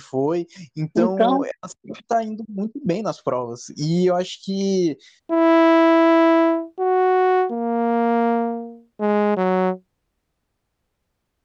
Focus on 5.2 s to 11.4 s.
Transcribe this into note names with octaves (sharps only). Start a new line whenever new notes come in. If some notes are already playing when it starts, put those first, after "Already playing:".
E4
F#4
A#3
G#3
F#3